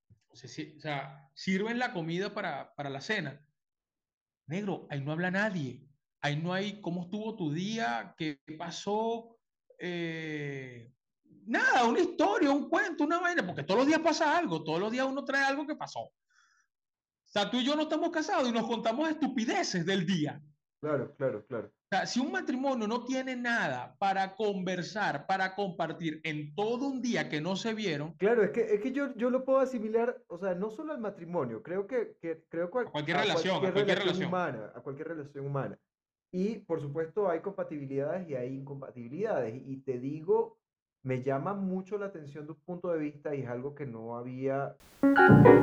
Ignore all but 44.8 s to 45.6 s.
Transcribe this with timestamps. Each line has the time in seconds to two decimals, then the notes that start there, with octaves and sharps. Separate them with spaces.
45.03 C#4
45.16 F#4 G5 G#5 F6 F#6
45.28 C2 A#2 D3 F3 G#3 C#4
45.45 C#4 D4 F#4 G#4 A#4 B4